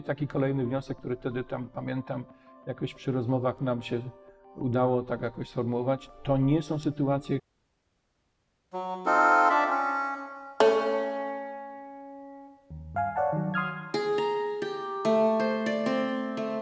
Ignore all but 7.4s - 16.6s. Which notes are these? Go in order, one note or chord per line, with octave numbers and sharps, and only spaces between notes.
F#3
C4 D#4 F4 A4
D4 D5 E5
C#4
A3 C#4
D#2
G2 F5 G#5
C#5 D5 F#5 A5
D#3 F#3
C6 D#6 F6 G#6
G#4
A#5
G4
A3
C5
D5
C4
A3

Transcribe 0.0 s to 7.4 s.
taki kolejny wniosek, który wtedy tam pamiętam, jakoś przy rozmowach nam się udało tak jakoś sformułować. To nie są sytuacje